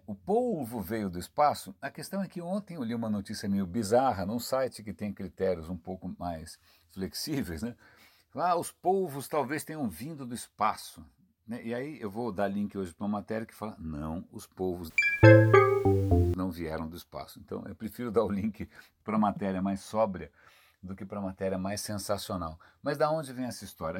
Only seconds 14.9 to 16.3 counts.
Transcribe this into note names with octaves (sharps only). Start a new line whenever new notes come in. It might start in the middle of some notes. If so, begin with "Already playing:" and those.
G#6 D7
A2 A4 C5 G#6
G4 G#4 C#7
G2
F2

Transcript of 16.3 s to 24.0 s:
não vieram do espaço. Então eu prefiro dar o link para uma matéria mais sóbria do que para a matéria mais sensacional. Mas da onde vem essa história?